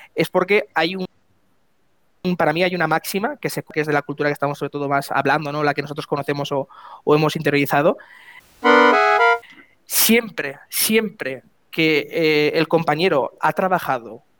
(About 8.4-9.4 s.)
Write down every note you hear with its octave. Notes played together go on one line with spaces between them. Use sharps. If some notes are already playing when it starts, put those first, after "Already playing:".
B3 D4 A#4 F#5 B5 C6
G#4 E5 F#5 G#5
A#4 F5 B5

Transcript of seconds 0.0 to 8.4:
es porque hay un para mí hay una máxima, que, es de la cultura que estamos sobre todo más hablando, ¿no? la que nosotros conocemos o, hemos interiorizado.